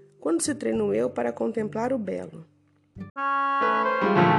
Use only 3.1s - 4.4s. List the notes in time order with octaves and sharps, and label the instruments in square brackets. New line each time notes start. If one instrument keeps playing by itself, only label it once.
[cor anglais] C#4
[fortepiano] A3 B4
[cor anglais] C5
[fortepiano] G3 G#3 F4
[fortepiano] D2 A#2 F3 [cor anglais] A3